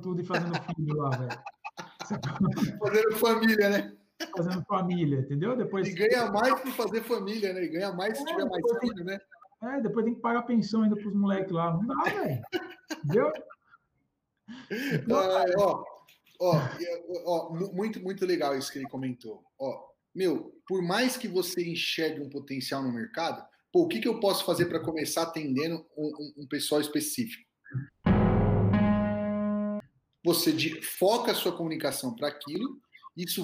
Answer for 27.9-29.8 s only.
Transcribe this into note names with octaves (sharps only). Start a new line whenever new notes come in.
E1 G#2 F#3 G#3
G#3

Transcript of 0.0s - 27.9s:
tudo e fazendo filho lá, velho. Fazendo família, né? Fazendo família, entendeu? Depois... E ganha mais por fazer família, né? E ganha mais se é, tiver mais filho, né? É, depois tem que pagar pensão ainda pros moleques lá. Não dá, velho. Entendeu? Ah, ó, ó, ó, muito, muito legal isso que ele comentou. Ó, meu, por mais que você enxergue um potencial no mercado, pô, o que, que eu posso fazer para começar atendendo um, um, um, pessoal específico?